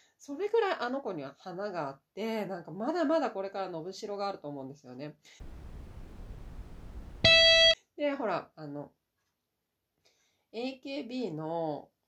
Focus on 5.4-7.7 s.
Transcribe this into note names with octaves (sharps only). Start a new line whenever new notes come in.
E5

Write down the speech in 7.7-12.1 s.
で、ほら、あの、AKB の、